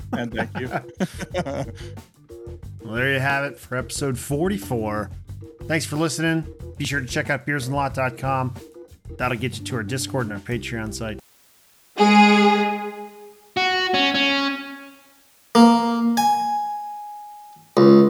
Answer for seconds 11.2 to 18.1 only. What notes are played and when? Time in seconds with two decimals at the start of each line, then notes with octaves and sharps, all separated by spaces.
11.98 G#3 G#4
13.57 F#4
13.94 C#4
14.14 C#4
15.55 A#3
16.17 G#5
17.77 C#2